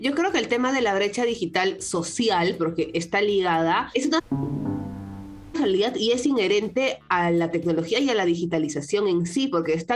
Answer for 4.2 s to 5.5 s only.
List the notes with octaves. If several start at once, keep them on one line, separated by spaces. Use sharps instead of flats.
C#3
D3
G#2
G2